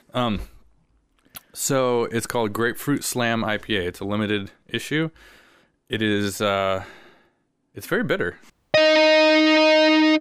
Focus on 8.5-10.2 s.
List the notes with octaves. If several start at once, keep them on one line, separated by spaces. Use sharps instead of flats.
D#4 D#5